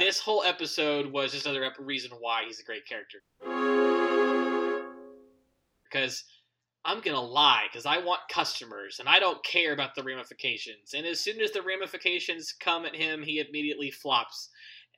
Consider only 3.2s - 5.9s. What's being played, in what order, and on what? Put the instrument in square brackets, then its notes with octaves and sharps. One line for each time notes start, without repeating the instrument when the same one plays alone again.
[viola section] C4 F4 G#4 C#5